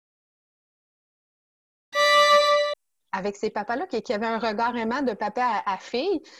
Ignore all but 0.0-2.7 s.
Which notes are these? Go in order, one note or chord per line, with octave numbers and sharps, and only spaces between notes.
D5 B6